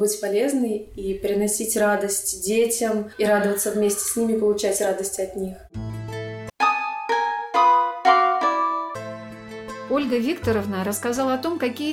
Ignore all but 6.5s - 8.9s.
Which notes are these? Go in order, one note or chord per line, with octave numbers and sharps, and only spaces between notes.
G#5 A5 D#6
A#4 G#5
F4 B4 B5 D#6
F#4 F5 C6 D6
E4 D5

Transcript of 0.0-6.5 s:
быть полезной и приносить радость детям и радоваться вместе с ними, получать радость от них.